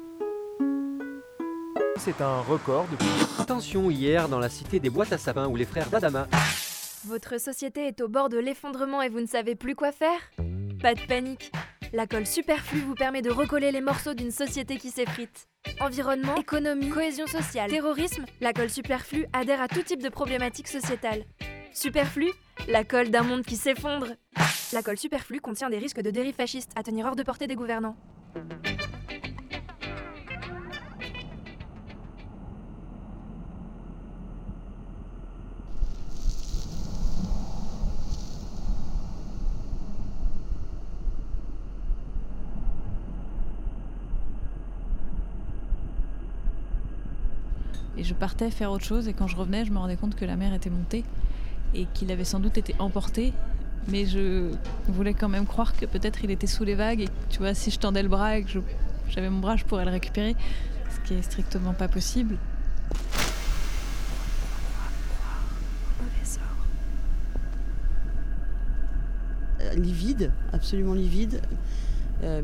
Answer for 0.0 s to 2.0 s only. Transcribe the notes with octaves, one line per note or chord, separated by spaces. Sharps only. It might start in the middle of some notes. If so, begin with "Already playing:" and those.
Already playing: E4
G#4
C#4
B4
E4
E5
G#4 C#5